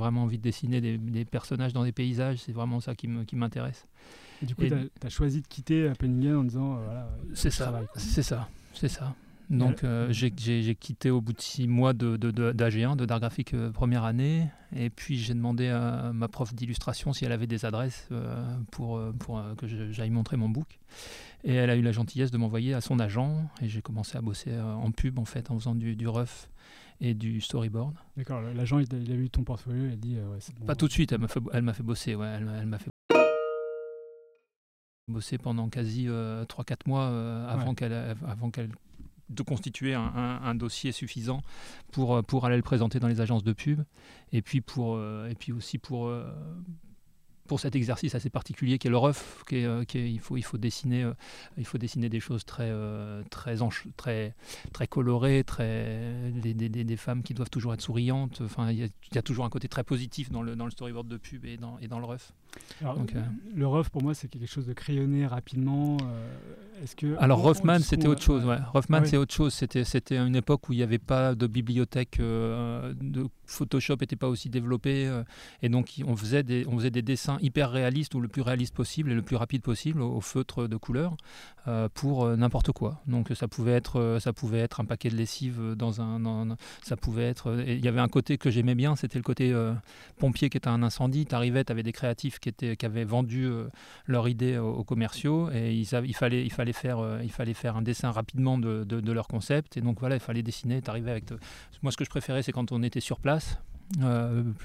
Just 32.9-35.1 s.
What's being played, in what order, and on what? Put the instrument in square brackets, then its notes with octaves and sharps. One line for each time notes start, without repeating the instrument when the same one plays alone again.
[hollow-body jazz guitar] A#4 D#5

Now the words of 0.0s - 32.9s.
vraiment envie de dessiner des, des personnages dans des paysages. C'est vraiment ça qui m'intéresse. Et du coup, tu as, choisi de quitter Penningen en disant euh, voilà, C'est ça. C'est ça. C'est ça. Donc euh, j'ai, quitté au bout de six mois de, de, de- d'AG1, de d'art graphique euh, première année. Et puis j'ai demandé à ma prof d'illustration si elle avait des adresses euh, pour, euh, pour que j'aille montrer mon book. Et elle a eu la gentillesse de m'envoyer à son agent. Et j'ai commencé à bosser en pub en fait, en faisant du, du rough et du storyboard. D'accord, l'agent il, a- il a vu ton portfolio et il a dit euh, ouais, bon. Pas tout de suite, elle m'a fait, elle m'a fait bosser. Ouais, elle, m'a- elle m'a fait